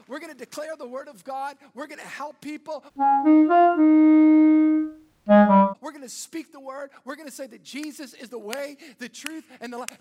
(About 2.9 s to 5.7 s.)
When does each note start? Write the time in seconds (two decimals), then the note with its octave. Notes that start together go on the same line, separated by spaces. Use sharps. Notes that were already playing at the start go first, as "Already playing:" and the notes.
2.99 C#4
3.24 D#4
3.49 F4
3.75 D#4
5.29 G#3
5.48 G3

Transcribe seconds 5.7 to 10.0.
We're going to speak the word. We're going to say that Jesus is the way, the truth, and the life.